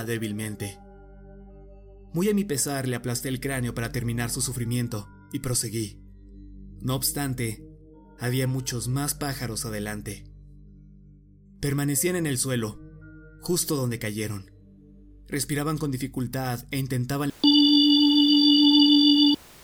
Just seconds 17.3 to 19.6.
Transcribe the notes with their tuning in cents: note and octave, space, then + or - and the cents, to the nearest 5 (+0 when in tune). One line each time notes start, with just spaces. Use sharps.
D4 -10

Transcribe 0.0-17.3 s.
débilmente. Muy a mi pesar le aplasté el cráneo para terminar su sufrimiento y proseguí. No obstante, había muchos más pájaros adelante. Permanecían en el suelo, justo donde cayeron. Respiraban con dificultad e intentaban